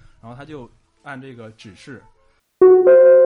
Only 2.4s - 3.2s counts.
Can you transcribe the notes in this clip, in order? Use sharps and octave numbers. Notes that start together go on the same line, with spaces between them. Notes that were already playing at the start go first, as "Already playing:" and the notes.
F#4
C5